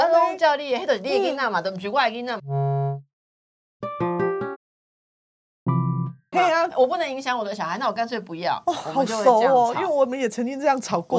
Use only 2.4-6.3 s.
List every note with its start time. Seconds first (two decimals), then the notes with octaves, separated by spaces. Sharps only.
2.43 C#3
3.83 D5
4.00 F3
4.19 G4
4.41 C#4
5.67 C3 E3 F3 B5 D6